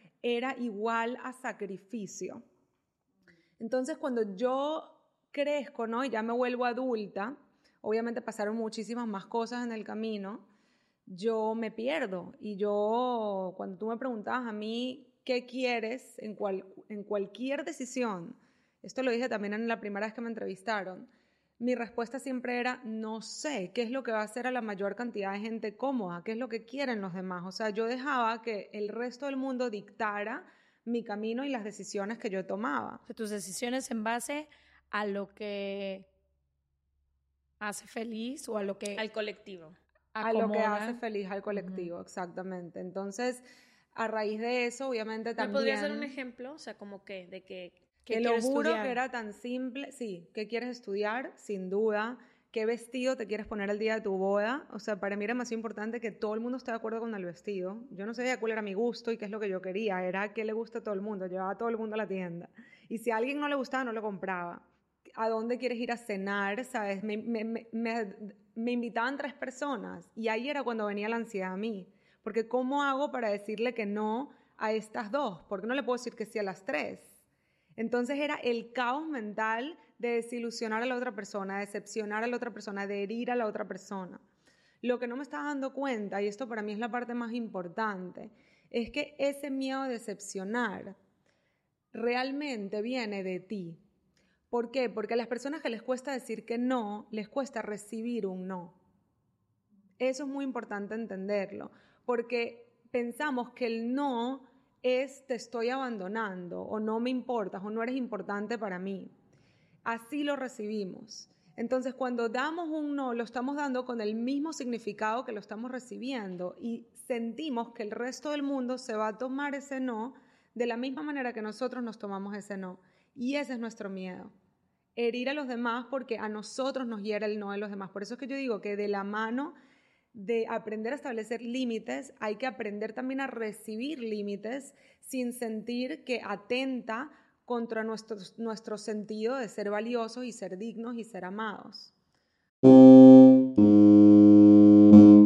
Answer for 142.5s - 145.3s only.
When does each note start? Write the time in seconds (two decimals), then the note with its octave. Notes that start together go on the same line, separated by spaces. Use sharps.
142.64 C3
143.58 G#2
144.92 G#2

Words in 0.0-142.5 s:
era igual a sacrificio. Entonces cuando yo crezco, ¿no? Y ya me vuelvo adulta, obviamente pasaron muchísimas más cosas en el camino, yo me pierdo. Y yo, cuando tú me preguntabas a mí qué quieres en, en cualquier decisión, esto lo dije también en la primera vez que me entrevistaron, mi respuesta siempre era, no sé, qué es lo que va a hacer a la mayor cantidad de gente cómoda, qué es lo que quieren los demás. O sea, yo dejaba que el resto del mundo dictara mi camino y las decisiones que yo tomaba. tus decisiones en base a lo que hace feliz o a lo que... Al colectivo. A lo que hace feliz al colectivo, exactamente. Entonces, a raíz de eso, obviamente también... ¿Me podría ser un ejemplo? O sea, como que, de que... Que lo juro que era tan simple. Sí, ¿qué quieres estudiar? Sin duda. ¿Qué vestido te quieres poner el día de tu boda? O sea, para mí era más importante que todo el mundo esté de acuerdo con el vestido. Yo no sabía cuál era mi gusto y qué es lo que yo quería. Era qué le gusta a todo el mundo. Llevaba a todo el mundo a la tienda. Y si a alguien no le gustaba, no lo compraba a dónde quieres ir a cenar, ¿sabes? Me, invitaban tres personas y ahí era cuando venía la ansiedad a mí. Porque ¿cómo hago para decirle que no a estas dos? Porque no le puedo decir que sí a las tres. Entonces era el caos mental de desilusionar a la otra persona, decepcionar a la otra persona, de herir a la otra persona. Lo que no me estaba dando cuenta, y esto para mí es la parte más importante, es que ese miedo a decepcionar realmente viene de ti. ¿Por qué? Porque a las personas que les cuesta decir que no, les cuesta recibir un no. Eso es muy importante entenderlo, porque pensamos que el no es te estoy abandonando o no me importas o no eres importante para mí. Así lo recibimos. Entonces, cuando damos un no, lo estamos dando con el mismo significado que lo estamos recibiendo y sentimos que el resto del mundo se va a tomar ese no de la misma manera que nosotros nos tomamos ese no. Y ese es nuestro miedo herir a los demás porque a nosotros nos hiera el no de los demás. Por eso es que yo digo que de la mano de aprender a establecer límites, hay que aprender también a recibir límites sin sentir que atenta contra nuestro, nuestro sentido de ser valiosos y ser dignos y ser amados.